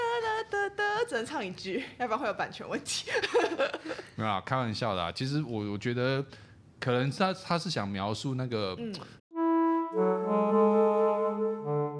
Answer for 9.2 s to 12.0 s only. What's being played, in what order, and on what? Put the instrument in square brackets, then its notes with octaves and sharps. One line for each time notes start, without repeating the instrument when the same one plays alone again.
[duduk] E4
[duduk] F#3 [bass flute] A4
[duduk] G#3
G#3
D3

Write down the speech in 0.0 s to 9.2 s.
只能唱一句， 要不然会有版权问题。没有啊，开玩笑的啊。其实我我觉得，可能他他是想描述那个，嗯、